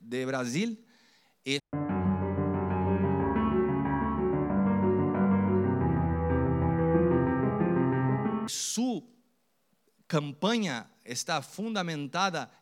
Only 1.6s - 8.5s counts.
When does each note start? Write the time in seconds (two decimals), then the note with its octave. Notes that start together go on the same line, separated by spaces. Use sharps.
1.73 D3
1.89 F#2
2.05 F#2
2.22 G3
2.37 D3
2.54 F#2
2.70 F#2
2.87 G3
3.03 C#3
3.19 D2
3.36 A3
3.51 F#3
3.68 C#3
3.85 D2
4.01 A3
4.18 F#3
4.33 D3
4.50 G2
4.66 A#3
4.82 F#3
4.99 D3
5.15 G2
5.31 A#3
5.48 F#3
5.64 C3
5.81 E2
5.96 E2
6.12 E3
6.30 C3
6.45 E2
6.62 E2
6.78 E3
6.94 F3
7.11 C3
7.27 C3
7.43 G#3
7.60 F3
7.76 C3
7.92 C3
8.09 G#3
8.25 A3